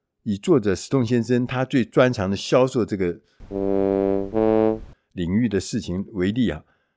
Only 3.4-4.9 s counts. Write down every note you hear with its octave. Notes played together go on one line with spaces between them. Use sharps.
G2
A2